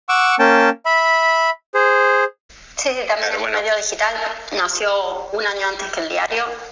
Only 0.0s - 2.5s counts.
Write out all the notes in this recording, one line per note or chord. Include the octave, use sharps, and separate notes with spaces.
F#5 C#6 D6 E6
A#3 C#4 G5 A5
E5 B5
G#4 C5